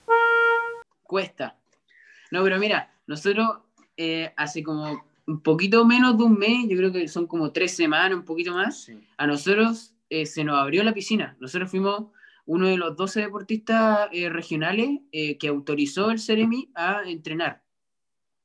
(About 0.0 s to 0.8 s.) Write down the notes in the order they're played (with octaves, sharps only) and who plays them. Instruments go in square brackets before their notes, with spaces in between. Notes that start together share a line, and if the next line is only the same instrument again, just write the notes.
[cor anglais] A#4